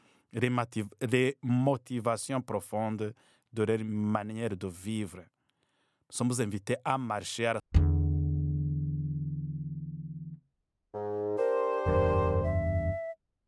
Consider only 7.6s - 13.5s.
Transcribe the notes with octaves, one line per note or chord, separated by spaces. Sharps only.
E2 D3
G#2
D4 G4 A#4 C5
F#1 E2 G2 A#4
E5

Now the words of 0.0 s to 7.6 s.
les, motiv- les motivations profondes de leur manière de vivre. Nous sommes invités à marcher à la